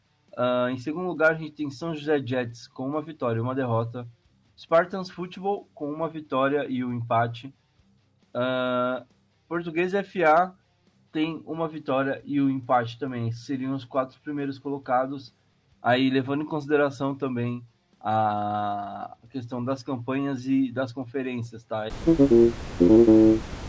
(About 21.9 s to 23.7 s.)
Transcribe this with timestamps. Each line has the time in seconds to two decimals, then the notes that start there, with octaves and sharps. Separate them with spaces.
22.07 E3
22.19 C#3
22.31 A#2
22.80 F2
22.89 A2
22.97 A#2
23.07 A2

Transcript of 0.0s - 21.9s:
Uh, em segundo lugar, a gente tem São José Jets com uma vitória e uma derrota. Spartans Football com uma vitória e um empate. Uh, Português FA tem uma vitória e um empate também. Seriam os quatro primeiros colocados. Aí, levando em consideração também a questão das campanhas e das conferências, tá?